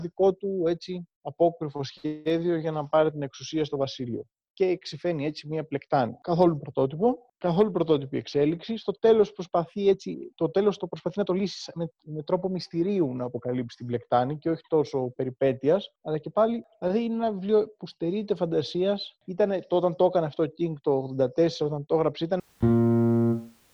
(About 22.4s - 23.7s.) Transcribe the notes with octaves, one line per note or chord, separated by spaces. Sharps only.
A#2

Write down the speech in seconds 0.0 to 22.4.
δικό του έτσι απόκριφο σχέδιο για να πάρει την εξουσία στο βασίλειο. Και εξηφαίνει έτσι μια πλεκτάνη. Καθόλου πρωτότυπο, καθόλου πρωτότυπη εξέλιξη. Στο τέλος προσπαθεί έτσι, το τέλος το προσπαθεί να το λύσει με, με τρόπο μυστηρίου να αποκαλύψει την πλεκτάνη και όχι τόσο περιπέτειας, αλλά και πάλι, δηλαδή είναι ένα βιβλίο που στερείται φαντασίας. Ήταν, το, όταν το έκανε αυτό ο King το 84, όταν το έγραψε, ήταν